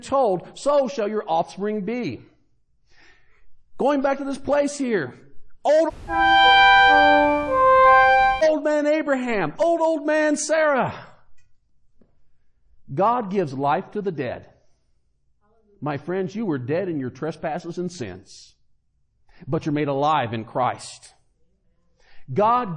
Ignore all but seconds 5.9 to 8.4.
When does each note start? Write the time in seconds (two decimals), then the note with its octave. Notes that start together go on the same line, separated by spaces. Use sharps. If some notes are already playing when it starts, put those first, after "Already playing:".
6.10 E4 G5
6.45 B4
6.90 D4
7.49 C5
7.86 G5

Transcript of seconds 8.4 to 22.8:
old man Abraham, old, old man Sarah. God gives life to the dead. My friends, you were dead in your trespasses and sins, but you're made alive in Christ. God